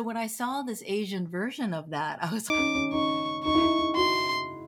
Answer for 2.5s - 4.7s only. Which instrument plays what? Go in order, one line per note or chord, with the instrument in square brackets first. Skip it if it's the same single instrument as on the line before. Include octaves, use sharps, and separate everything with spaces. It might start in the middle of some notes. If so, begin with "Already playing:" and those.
Already playing: [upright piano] D#4 [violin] D6
[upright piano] C#4
C#4
[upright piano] D#4 [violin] C#6
[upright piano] D#4 [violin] C#6
[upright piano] E4
D#4
D#4
[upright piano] F#4 [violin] C6